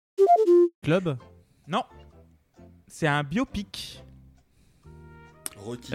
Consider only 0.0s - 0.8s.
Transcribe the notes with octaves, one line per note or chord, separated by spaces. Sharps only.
G4
F5
A4
F4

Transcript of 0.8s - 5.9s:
Club? Non. C'est un biopic. Rocky.